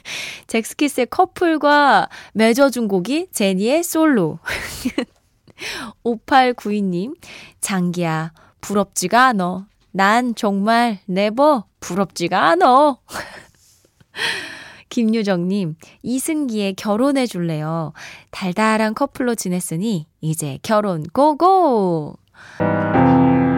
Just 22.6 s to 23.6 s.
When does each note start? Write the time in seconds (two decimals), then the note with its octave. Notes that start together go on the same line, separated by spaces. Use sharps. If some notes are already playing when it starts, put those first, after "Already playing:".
Already playing: G#2 E3 G3 B3 D#4
22.94 F2 C3 E3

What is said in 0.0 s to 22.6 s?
잭스키스의 커플과 맺어준 곡이 제니의 솔로. 5892님, 장기야, 부럽지가 않어. 난 정말 네버 부럽지가 않어. 김유정님, 이승기의 결혼해 줄래요. 달달한 커플로 지냈으니 이제 결혼 고고!